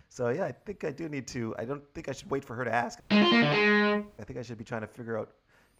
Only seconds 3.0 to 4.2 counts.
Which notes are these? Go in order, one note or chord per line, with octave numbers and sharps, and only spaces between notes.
G#3
F4
A#3
D3
G#3